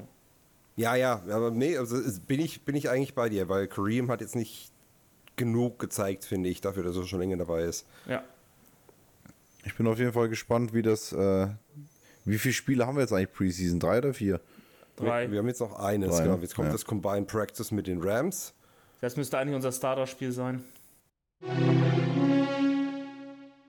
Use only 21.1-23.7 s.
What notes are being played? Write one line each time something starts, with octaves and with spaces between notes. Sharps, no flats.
C3 E3 F#4
F4
C#4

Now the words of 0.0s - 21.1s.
so. Ja, ja, aber nee, also bin ich, bin ich eigentlich bei dir, weil Kareem hat jetzt nicht genug gezeigt, finde ich, dafür, dass er schon länger dabei ist. Ja. Ich bin auf jeden Fall gespannt, wie das. Äh, wie viele Spiele haben wir jetzt eigentlich Preseason? Drei oder vier? Drei. Wir, wir haben jetzt noch eines, Drei, genau. Jetzt kommt Ja. das Combined Practice mit den Rams. Das müsste eigentlich unser Starter-Spiel sein.